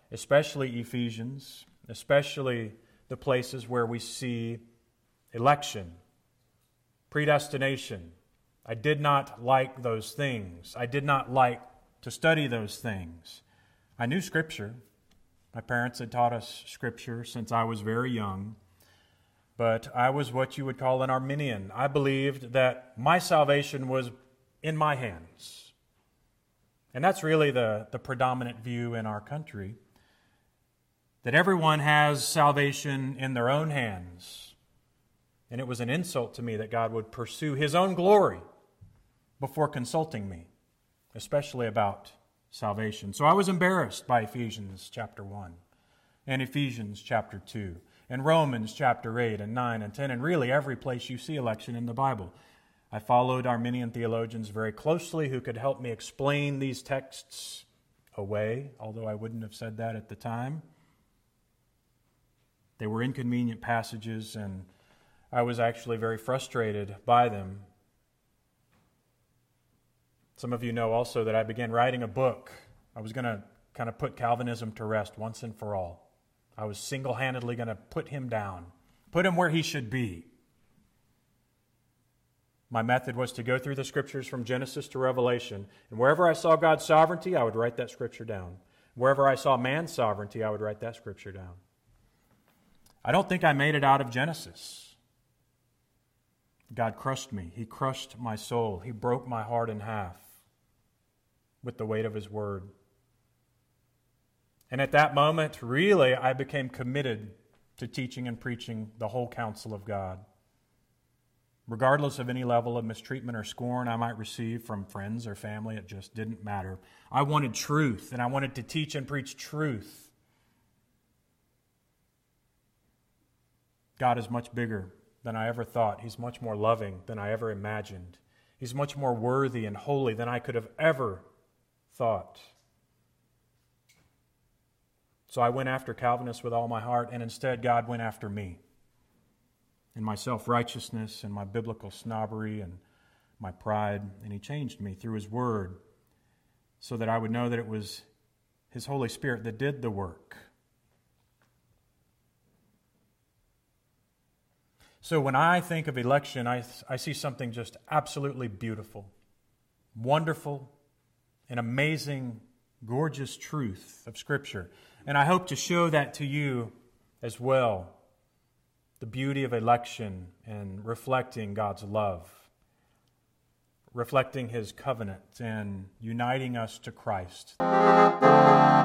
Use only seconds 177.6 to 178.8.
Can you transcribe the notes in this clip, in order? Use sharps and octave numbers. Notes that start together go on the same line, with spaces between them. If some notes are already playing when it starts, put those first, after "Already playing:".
Already playing: F3 G#3 C4
G4
G#4
G4
G#4
D3 F3 A3 C4 G#4
G#4